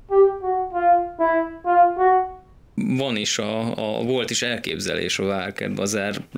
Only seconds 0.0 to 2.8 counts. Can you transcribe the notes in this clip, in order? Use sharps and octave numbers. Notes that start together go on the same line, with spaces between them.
G4
F#4
F4
E4
F4
F#4